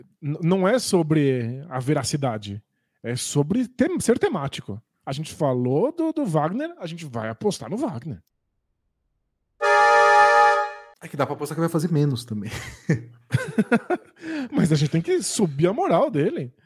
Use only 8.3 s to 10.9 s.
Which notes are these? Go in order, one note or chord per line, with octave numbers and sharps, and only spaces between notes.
G#4 A#4 D5 G#5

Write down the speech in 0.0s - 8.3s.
não é sobre a veracidade. É sobre tem- ser temático. A gente falou do, do Wagner, a gente vai apostar no Wagner.